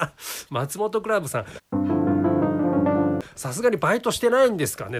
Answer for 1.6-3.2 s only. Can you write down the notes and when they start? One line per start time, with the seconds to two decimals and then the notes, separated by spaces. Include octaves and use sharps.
1.72 G2 C4
1.89 D3 F3 E4
2.07 G2 F4
2.24 D3 F3 E4
2.42 G2 D#4
2.59 D3 F3 D4
2.73 G2 C#4
2.86 D4
2.94 D3 F3